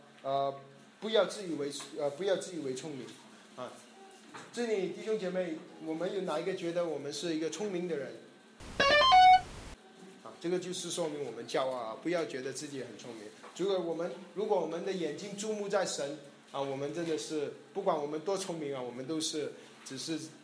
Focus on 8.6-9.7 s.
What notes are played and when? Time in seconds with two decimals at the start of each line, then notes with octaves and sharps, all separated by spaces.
8.80 C#5
8.91 D5
9.01 C6
9.12 F#5